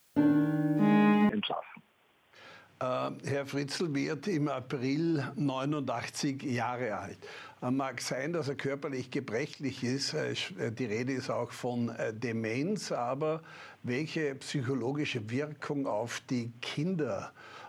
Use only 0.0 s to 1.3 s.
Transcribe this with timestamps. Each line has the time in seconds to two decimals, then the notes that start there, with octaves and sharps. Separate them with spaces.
0.16 D#3 D4
0.79 G#3